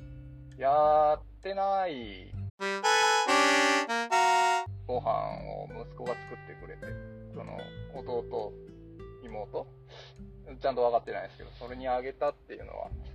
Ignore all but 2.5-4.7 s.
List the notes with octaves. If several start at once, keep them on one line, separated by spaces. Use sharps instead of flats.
G3
A4 B4 G#5
C#4 D4 G4
A#3
F#4 F5 A#5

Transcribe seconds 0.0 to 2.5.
やってない